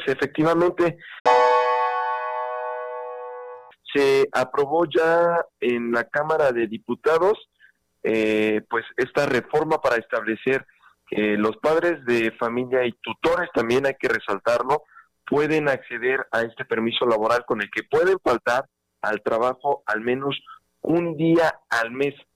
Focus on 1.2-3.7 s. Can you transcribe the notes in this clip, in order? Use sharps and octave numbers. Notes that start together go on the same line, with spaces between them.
B4 D#5 F#5 G#5 A5 C#6